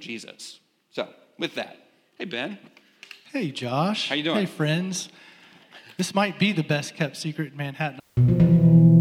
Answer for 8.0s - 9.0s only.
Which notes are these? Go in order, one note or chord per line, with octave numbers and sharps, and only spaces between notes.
B2
F3
E3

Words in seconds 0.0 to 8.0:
Jesus. So, with that, hey, Ben. Hey, Josh. How you doing? Hey, friends. This might be the best kept secret in Manhattan.